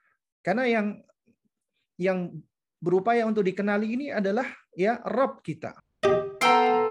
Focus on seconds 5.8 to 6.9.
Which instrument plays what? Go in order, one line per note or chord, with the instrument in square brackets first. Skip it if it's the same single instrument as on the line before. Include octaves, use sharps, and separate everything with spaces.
[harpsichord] G4 D#5
[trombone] B3 [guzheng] F4 A4 G5 [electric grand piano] A#5 E6 C7